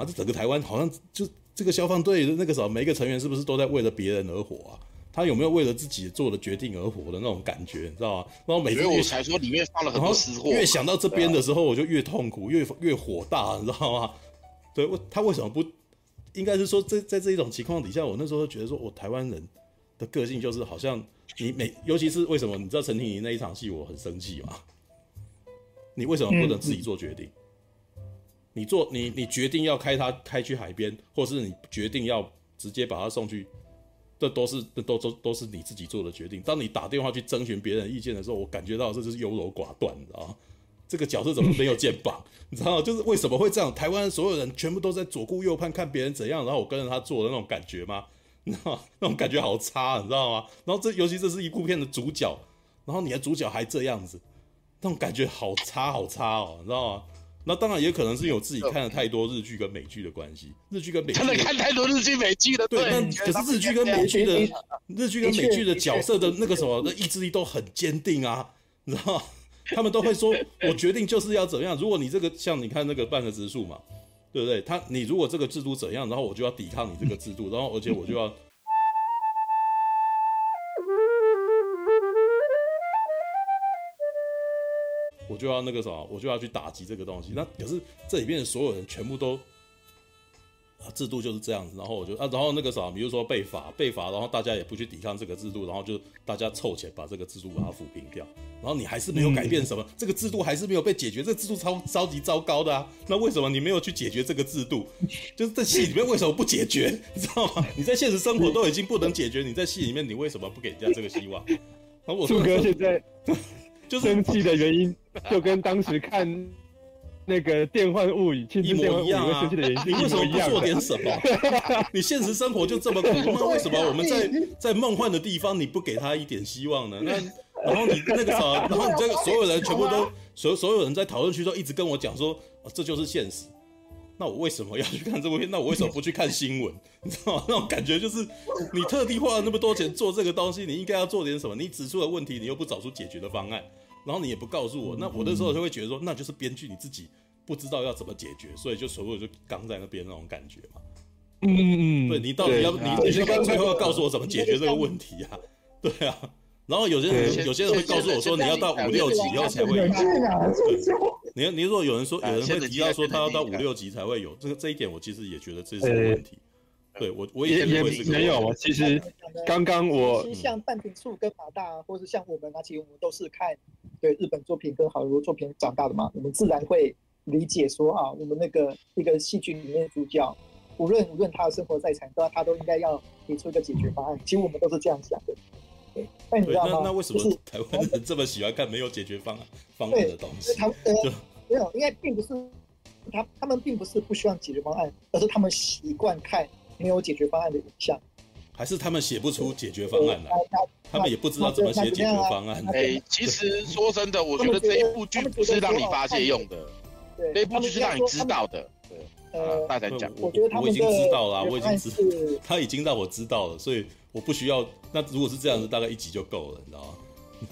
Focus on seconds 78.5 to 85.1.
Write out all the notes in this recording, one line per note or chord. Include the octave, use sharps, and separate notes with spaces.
A5
A5
A#5
A5
A5
A5
F5
F4
G4
A4
A#4
A4
G4
A4
G4
F4
A4
G4
A4
A#4
D5
C5
D5
D#5
F5
A5
D#5
F5
G5
G5
G5
F5
D5
D5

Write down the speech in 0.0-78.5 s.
这整个台湾好像就。这个消防队的那个什么，每一个成员是不是都在为了别人而活啊？他有没有为了自己做的决定而活的那种感觉？你知道吗？然后每次我才说里面放了很多死货，越想到这边的时候，我就越痛苦，越越火大，你知道吗？对，他为什么不？应该是说，在在这一种情况底下，我那时候觉得说，我台湾人的个性就是好像你每，尤其是为什么？你知道陈婷仪那一场戏我很生气吗？你为什么不能自己做决定？嗯嗯你做你你决定要开它开去海边，或是你决定要直接把它送去，这都是这都都都是你自己做的决定。当你打电话去征询别人意见的时候，我感觉到这就是优柔寡断，你知道吗？这个角色怎么没有肩膀？你知道吗？就是为什么会这样？台湾所有人全部都在左顾右盼看别人怎样，然后我跟着他做的那种感觉吗？你知道吗？那种感觉好差，你知道吗？然后这尤其这是一部片的主角，然后你的主角还这样子，那种感觉好差好差哦，你知道吗？那当然也可能是因为我自己看了太多日剧跟美剧的关系，日剧跟美剧真的看太多日剧美剧了。对，那可是日剧跟美剧的日剧跟美剧的角色的那个什么的意志力都很坚定啊，你知道吗？他们都会说，我决定就是要怎样。如果你这个像你看那个半泽直树嘛，对不对？他你如果这个制度怎样，然后我就要抵抗你这个制度，然后而且我就要